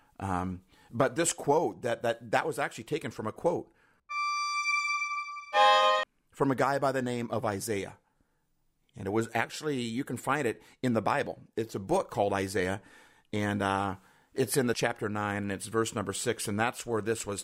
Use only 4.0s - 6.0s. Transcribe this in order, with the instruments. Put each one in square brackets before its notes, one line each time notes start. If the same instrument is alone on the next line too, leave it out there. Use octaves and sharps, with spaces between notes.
[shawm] D6
[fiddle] C5 G#5 [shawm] D#5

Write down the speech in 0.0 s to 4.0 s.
Um, but this quote that that that was actually taken from a quote